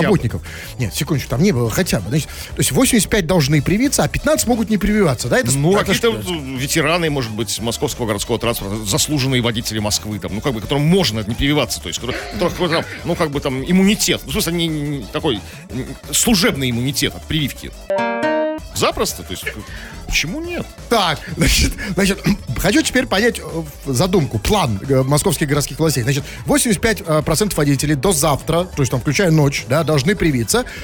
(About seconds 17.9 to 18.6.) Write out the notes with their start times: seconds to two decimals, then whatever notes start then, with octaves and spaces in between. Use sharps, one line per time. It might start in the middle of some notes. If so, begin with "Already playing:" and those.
Already playing: G3
17.98 A#3
18.23 D#4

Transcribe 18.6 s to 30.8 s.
Запросто, то есть, как- почему нет? Так, значит, значит, хочу теперь понять э, задумку, план э, московских городских властей. Значит, 85% водителей до завтра, то есть там включая ночь, да, должны привиться.